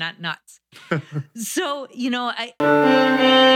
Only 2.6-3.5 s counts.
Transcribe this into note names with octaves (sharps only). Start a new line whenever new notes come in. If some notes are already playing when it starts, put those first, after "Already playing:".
Already playing: D3 D4
C4
C4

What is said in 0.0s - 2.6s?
not nuts. so, you know, I,